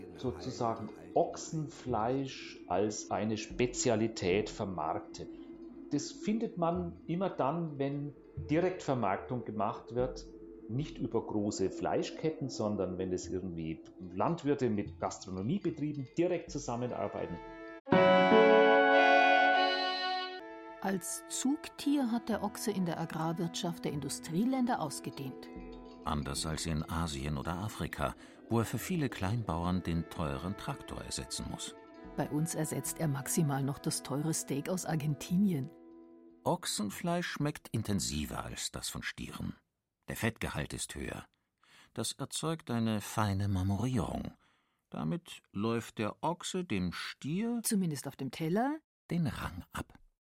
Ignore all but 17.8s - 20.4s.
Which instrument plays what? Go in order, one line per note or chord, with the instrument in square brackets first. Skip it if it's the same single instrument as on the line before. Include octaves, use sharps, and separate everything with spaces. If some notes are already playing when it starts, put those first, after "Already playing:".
[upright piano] F#3 [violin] C#4 [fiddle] E4 [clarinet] F#5
[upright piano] A3
[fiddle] F4 E5
F#4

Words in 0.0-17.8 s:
sozusagen Ochsenfleisch als eine Spezialität vermarktet. Das findet man immer dann, wenn Direktvermarktung gemacht wird, nicht über große Fleischketten, sondern wenn es irgendwie Landwirte mit Gastronomiebetrieben direkt zusammenarbeiten.